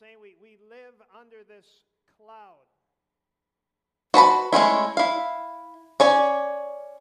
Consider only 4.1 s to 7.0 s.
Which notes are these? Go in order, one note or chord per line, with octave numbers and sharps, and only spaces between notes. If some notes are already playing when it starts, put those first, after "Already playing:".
F#4 B4 A5 B5
G#3 A3 C#4 E4
E4 F5
C#4 C#5 D5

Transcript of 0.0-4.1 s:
saying we, we live under this cloud.